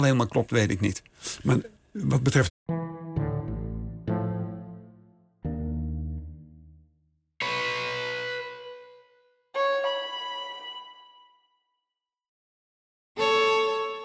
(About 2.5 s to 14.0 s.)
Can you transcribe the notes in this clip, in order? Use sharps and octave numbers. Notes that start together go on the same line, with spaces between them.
E3
D2 A2 D3
A1
A2 F3
D#2 A#3 D4
B4 C#5
C#5
B5
A4 C#5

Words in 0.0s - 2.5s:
helemaal klopt, weet ik niet. Maar wat betreft